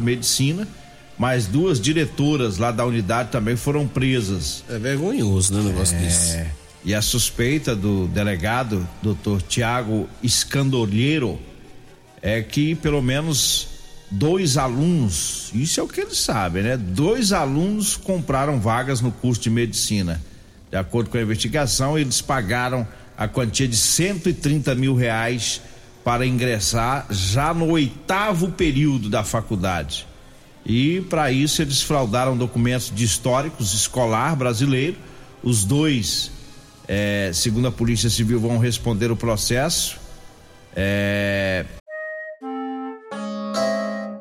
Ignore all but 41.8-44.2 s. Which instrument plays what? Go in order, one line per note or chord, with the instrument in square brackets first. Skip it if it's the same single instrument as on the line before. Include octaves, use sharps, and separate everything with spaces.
[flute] D#5
[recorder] C4 [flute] A4
[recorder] G#3 [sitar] C#4
[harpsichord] C4 E4 [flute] D#5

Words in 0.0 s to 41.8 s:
medicina, mas duas diretoras lá da unidade também foram presas. É vergonhoso, né, um negócio desse. É, e a suspeita do delegado, doutor Tiago Escandolheiro, é que pelo menos dois alunos, isso é o que eles sabem, né? Dois alunos compraram vagas no curso de medicina. De acordo com a investigação, eles pagaram a quantia de 130 mil reais para ingressar já no oitavo período da faculdade. E para isso eles fraudaram documentos de históricos escolar brasileiro. Os dois, eh, segundo a Polícia Civil, vão responder o processo. Eh,